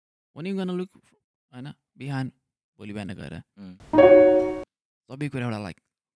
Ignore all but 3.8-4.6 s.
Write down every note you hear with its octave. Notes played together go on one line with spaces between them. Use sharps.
D#4 F#4 C#5